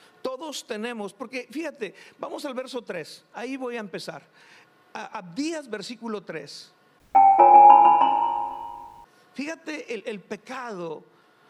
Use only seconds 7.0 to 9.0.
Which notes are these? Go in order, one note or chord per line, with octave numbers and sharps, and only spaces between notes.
G5 A5
F4 A#4 C#5 G#5 A#5
G#5 A#5
A5 B5
A5 B5
A#5 C6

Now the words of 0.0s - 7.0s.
Todos tenemos, porque fíjate, vamos al verso 3, ahí voy a empezar. Abdías, versículo 3.